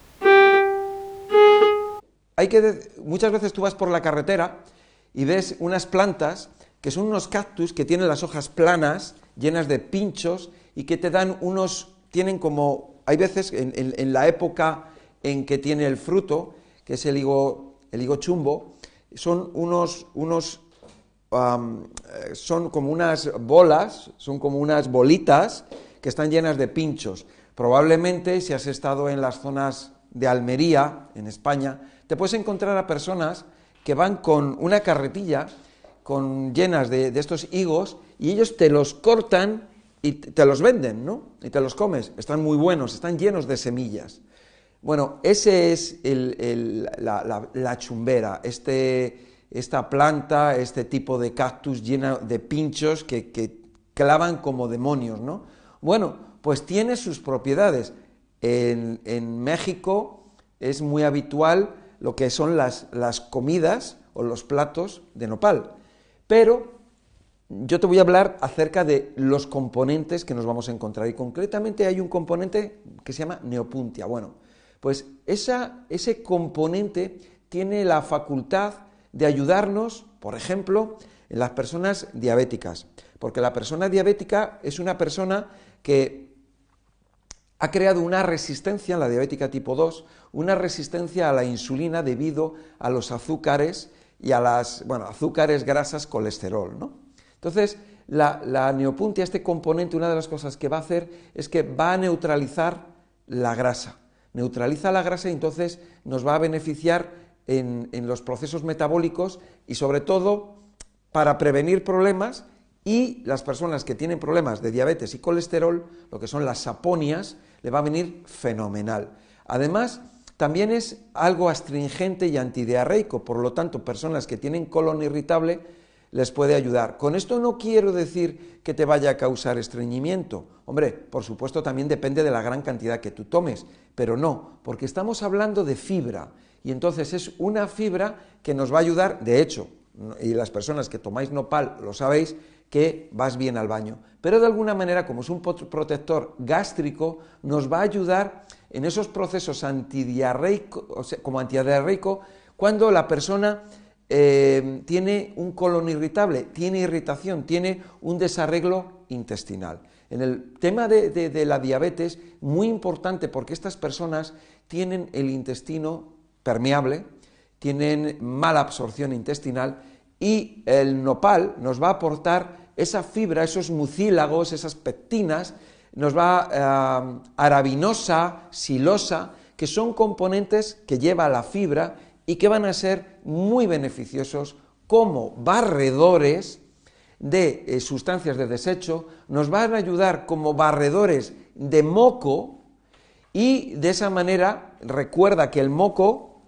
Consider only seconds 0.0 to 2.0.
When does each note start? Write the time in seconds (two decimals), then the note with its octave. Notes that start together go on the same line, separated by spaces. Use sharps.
0.23 G4
1.31 G#4